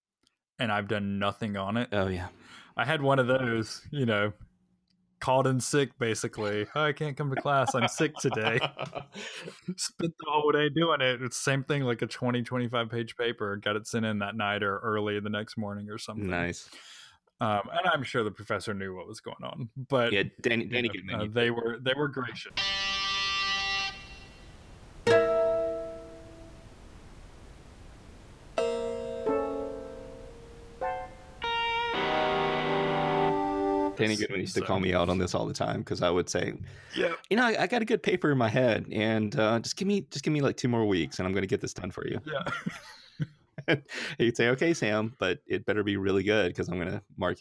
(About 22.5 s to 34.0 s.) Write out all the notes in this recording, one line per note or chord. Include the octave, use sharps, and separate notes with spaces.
G4 D5
E4 A#4
A#3 C5 E5
C#4 A4
C5 F#5 A5
A#4
D#3 F#3 B3 D#4 G4
D4 G4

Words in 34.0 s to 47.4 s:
Danny Goodman used to call me out on this all the time because I would say, Yeah, you know, I, I got a good paper in my head, and uh, just give me just give me like two more weeks, and I'm going to get this done for you. yeah. He'd say, "Okay, Sam, but it better be really good because I'm going to mark